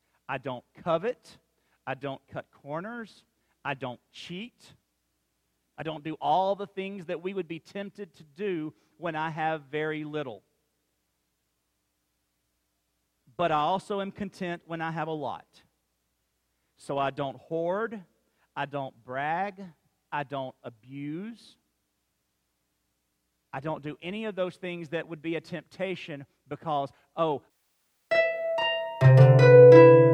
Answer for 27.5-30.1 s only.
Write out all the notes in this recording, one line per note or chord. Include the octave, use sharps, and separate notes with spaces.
E5
A#5
C3
D3
B4
E4